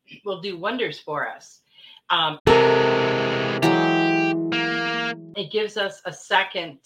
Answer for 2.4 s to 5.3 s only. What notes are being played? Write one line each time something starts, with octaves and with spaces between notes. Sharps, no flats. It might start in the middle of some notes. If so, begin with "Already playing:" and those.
C3 E3 G#3 A4 A#4
E3 F#3 G#3 G4
A#3